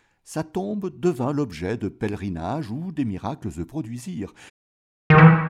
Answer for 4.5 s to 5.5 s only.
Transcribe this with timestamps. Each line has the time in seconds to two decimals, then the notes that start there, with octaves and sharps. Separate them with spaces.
5.10 D#3
5.18 E3